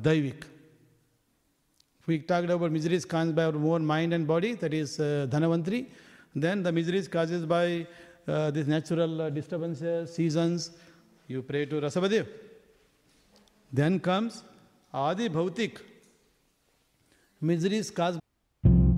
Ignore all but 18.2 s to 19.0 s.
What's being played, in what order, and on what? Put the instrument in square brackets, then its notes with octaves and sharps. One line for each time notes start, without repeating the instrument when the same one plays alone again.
[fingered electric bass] C2 C3 F3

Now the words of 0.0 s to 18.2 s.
Daivik. We talked about miseries caused by our own mind and body, that is uh, Dhanavantri. Then the miseries caused by uh, these natural uh, disturbances, seasons. You pray to Rishabhadeva. Then comes Adi Bhautik, miseries caused